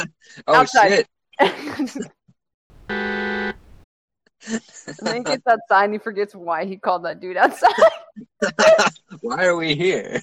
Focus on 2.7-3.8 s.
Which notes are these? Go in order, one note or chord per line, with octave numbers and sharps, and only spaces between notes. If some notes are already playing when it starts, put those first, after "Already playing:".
G#3 F#4 G4 A4 B4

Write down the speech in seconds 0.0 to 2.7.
Oh outside. shit!